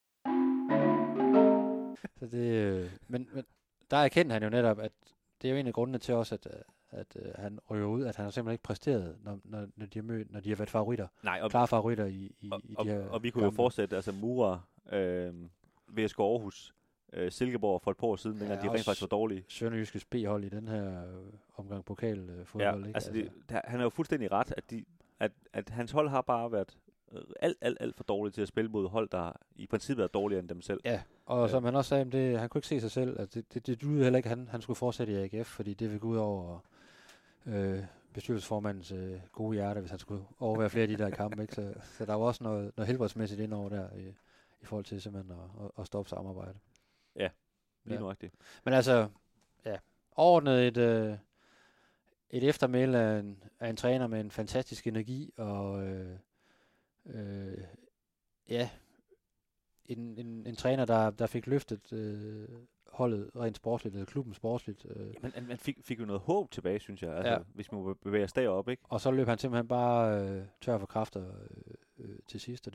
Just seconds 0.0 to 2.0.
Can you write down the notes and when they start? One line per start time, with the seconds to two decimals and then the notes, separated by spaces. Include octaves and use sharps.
0.25 C4 D#4 F4
0.68 D3 A3 D4 D#4 C#5 E5
0.80 A3 A#3 D#4 F4
1.16 C4 G4
1.33 G#3 A4 D#5 F5 A#5